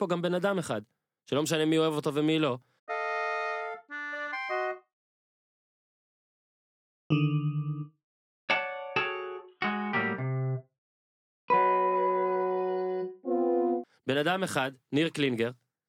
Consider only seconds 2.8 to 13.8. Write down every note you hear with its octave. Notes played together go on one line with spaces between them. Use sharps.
A4 D#5 F5
D4
D5
G5 C6
F#4 D#5
D3 D#3
C#5 D5 F#5 A5
F#4 G#4 A4 C#5 G5 A5
G#3 F#4
A2 F#3 G3 A#3 G4
C3
F#3 B4
B3 C4 F4